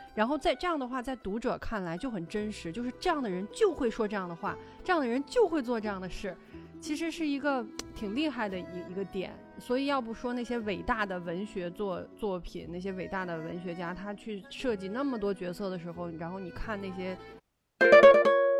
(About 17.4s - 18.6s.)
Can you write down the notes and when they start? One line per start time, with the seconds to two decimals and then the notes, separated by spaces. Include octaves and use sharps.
17.81 F4 A#4 C5
17.92 D5
18.03 C#5
18.14 D5
18.25 C#5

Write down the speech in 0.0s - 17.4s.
然后在这样的话，在读者看来就很真实，就是这样的人就会说这样的话，这样的人就会做这样的事。其实是一个挺厉害的一一个点，所以要不说那些伟大的文学作作品，那些伟大的文学家，他去设计那么多角色的时候，然后你看那些